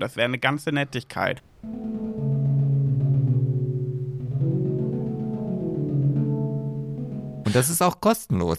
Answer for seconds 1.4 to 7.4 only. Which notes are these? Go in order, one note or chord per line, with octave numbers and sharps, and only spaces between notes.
A3
B3
A3
G#3
A3
C#3
C#3
C#3
C#3
C#3
B2
C#3
B2
B2
B2
C#3
E3
F#3
G#3
A3
B3
A3
A3
G#3
F#3
E3
D3
C#3
D3
A3
B3
G#3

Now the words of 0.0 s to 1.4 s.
Das wäre eine ganze Nettigkeit.